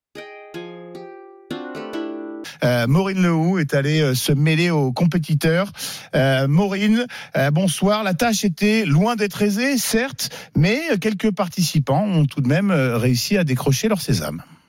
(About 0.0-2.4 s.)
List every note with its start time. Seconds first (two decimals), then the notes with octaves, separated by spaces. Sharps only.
0.15 G#4 D#5 G5
0.54 F3 G#4 G#5
0.95 G4
1.51 C4 D4 F4 F#4
1.75 A3 G4 B4
1.93 D4 E4 G4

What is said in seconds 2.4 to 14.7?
euh, Maureen Lehou est allée euh, se mêler aux compétiteurs. Euh, Maureen, euh, bonsoir. La tâche était loin d'être aisée, certes, mais quelques participants ont tout de même euh, réussi à décrocher leur sésame.